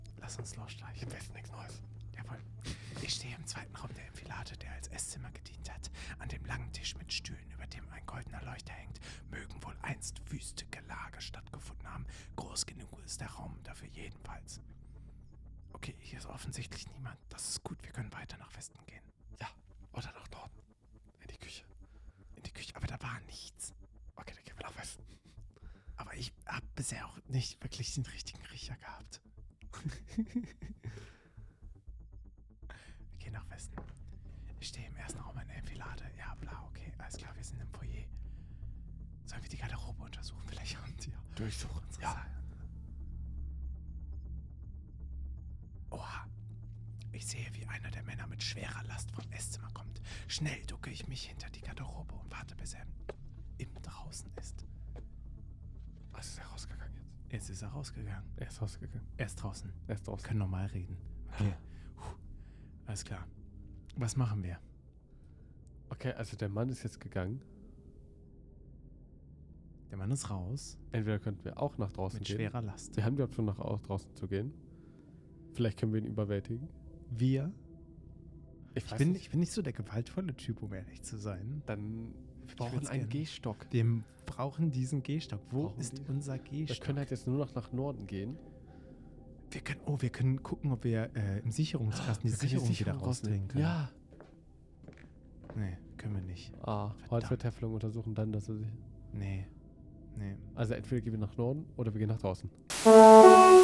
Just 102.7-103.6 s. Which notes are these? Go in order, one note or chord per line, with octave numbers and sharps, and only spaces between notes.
A3
F#4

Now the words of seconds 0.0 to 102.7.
Lass uns losstreichen. Im Westen nichts Neues. Jawohl. Ich stehe im zweiten Raum der Enfilade, der als Esszimmer gedient hat. An dem langen Tisch mit Stühlen, über dem ein goldener Leuchter hängt, mögen wohl einst wüste Gelage stattgefunden haben. Groß genug ist der Raum dafür jedenfalls. Okay, hier ist offensichtlich niemand. Das ist gut, wir können weiter nach Westen gehen. Ja. Oder nach Norden. In die Küche. In die Küche, aber da war nichts. Okay, dann gehen wir nach Westen. Aber ich habe bisher auch nicht wirklich den richtigen Riecher gehabt. wir gehen nach Westen. Ich stehe im ersten Raum einer Enfilade. Ja, bla, okay. Alles klar, wir sind im Foyer. Sollen wir die Garderobe untersuchen? Vielleicht haben die ja Durchsuchen. Ja. Oha. Ich sehe, wie einer der Männer mit schwerer Last vom Esszimmer kommt. Schnell ducke ich mich hinter die Garderobe und warte, bis er im draußen ist. Was ist er rausgegangen jetzt? Jetzt ist er rausgegangen. Er ist rausgegangen. Er ist draußen. Er ist Wir draußen. können normal reden. Okay. Puh. Alles klar. Was machen wir? Okay, also der Mann ist jetzt gegangen. Der Mann ist raus Entweder könnten wir auch nach draußen mit gehen. schwerer Last. Wir haben die Option, nach au- draußen zu gehen. Vielleicht können wir ihn überwältigen. Wir? Ich Ich bin, ich bin nicht so der gewaltvolle Typ, um ehrlich zu sein. Dann wir brauchen einen. Gehstock. Wir brauchen diesen Gehstock. Wo Brauchen ist die? unser Wir Gehstock? können halt jetzt nur noch nach Norden gehen. wir können, oh, wir können gucken, ob wir äh, im Sicherungskasten die Wir können Sicherung wieder rausdrehen können. Ja. Nee, können wir nicht. Ah, Holzvertäfelung untersuchen dann, dass er sich. Nee. Nee, Also entweder gehen wir nach Norden oder wir gehen nach draußen.